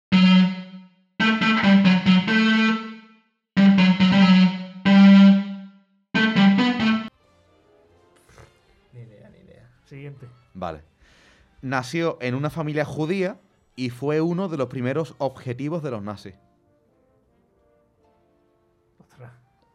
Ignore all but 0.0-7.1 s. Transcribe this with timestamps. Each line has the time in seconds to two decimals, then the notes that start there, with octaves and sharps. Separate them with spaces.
0.13 F#3
1.20 A3
1.42 A3
1.64 G3
1.85 F#3
2.06 F#3
2.28 A3
3.57 G3
3.78 F#3
4.00 F#3
4.12 G3
4.22 F#3
4.86 G3
6.15 A3
6.36 G3
6.59 B3
6.80 A3